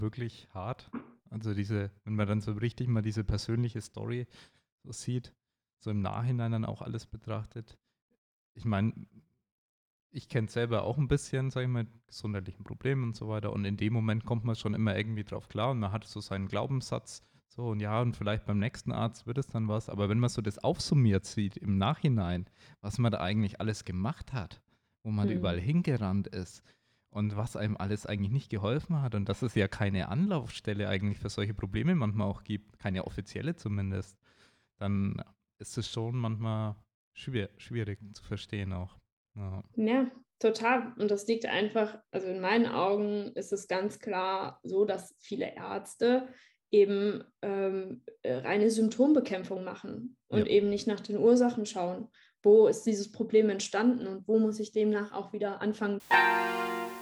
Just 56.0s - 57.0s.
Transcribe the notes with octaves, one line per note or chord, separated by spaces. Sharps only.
F#3 A#3 F4 G5 A5 A#5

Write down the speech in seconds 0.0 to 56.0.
wirklich hart. Also diese, wenn man dann so richtig mal diese persönliche Story so sieht, so im Nachhinein dann auch alles betrachtet. Ich meine, ich kenne selber auch ein bisschen, sage ich mal, gesundheitlichen Problemen und so weiter. Und in dem Moment kommt man schon immer irgendwie drauf klar und man hat so seinen Glaubenssatz. So, und ja, und vielleicht beim nächsten Arzt wird es dann was. Aber wenn man so das aufsummiert sieht im Nachhinein, was man da eigentlich alles gemacht hat, wo man mhm. überall hingerannt ist, und was einem alles eigentlich nicht geholfen hat und dass es ja keine Anlaufstelle eigentlich für solche Probleme manchmal auch gibt, keine offizielle zumindest, dann ist es schon manchmal schwer, schwierig zu verstehen auch. Ja. ja, total. Und das liegt einfach, also in meinen Augen ist es ganz klar so, dass viele Ärzte eben ähm, reine Symptombekämpfung machen und ja. eben nicht nach den Ursachen schauen wo ist dieses Problem entstanden und wo muss ich demnach auch wieder anfangen